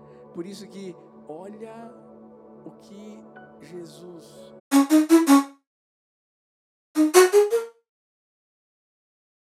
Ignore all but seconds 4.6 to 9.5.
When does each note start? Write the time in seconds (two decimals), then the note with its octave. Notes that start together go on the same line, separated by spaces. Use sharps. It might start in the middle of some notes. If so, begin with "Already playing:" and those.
4.72 C#4
4.90 D#4
5.10 E4
5.27 C#4
6.96 D#4
7.14 F#4
7.32 G#4
7.51 A#4